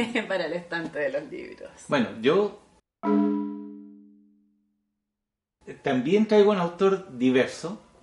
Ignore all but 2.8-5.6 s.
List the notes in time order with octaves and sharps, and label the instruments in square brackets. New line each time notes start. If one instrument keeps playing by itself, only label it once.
[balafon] G#3 D4 G#4